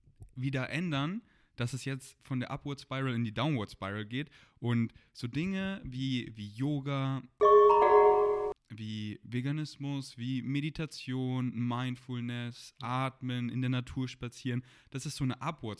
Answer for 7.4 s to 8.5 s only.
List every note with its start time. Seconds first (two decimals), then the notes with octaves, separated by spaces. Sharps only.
7.41 G#4 D#5 C#6
7.69 A#5 B5
7.82 F#4 G#4 D5 F#5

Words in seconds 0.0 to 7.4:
wieder ändern, dass es jetzt von der Upward Spiral in die Downward Spiral geht. Und so Dinge wie, wie Yoga,